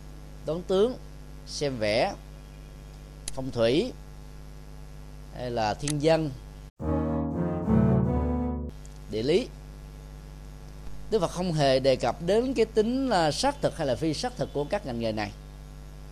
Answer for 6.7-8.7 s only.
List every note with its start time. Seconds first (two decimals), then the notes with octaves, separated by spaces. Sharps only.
6.81 D#2 C#4
7.32 F2 D#3
7.66 D2 A2 C3 E3 F#3 A3
8.06 D2 B3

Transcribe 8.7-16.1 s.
địa lý Đức Phật không hề đề cập đến cái tính à, xác thực hay là phi xác thực của các ngành nghề này